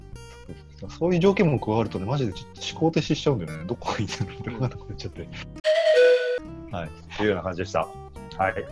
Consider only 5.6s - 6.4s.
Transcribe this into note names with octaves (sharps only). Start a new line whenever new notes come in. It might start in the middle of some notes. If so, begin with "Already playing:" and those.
D#5
E5
D#5
B4